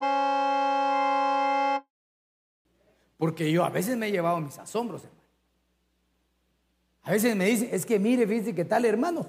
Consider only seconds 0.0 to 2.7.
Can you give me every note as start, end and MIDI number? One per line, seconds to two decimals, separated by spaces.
0.02 1.76 61
0.02 1.76 72
0.02 1.76 84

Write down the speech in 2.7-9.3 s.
Porque yo a veces me he llevado mis asombros, hermano. A veces me dice, es que mire, fíjese que tal hermano.